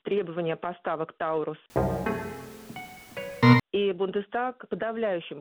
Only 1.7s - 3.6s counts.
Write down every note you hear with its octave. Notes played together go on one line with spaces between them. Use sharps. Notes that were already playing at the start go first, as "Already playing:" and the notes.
C2 F#2 F3
A3 C4 G#4
F#5
B4 C#5
B2 A#4 C6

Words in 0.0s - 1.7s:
требования поставок Таурус.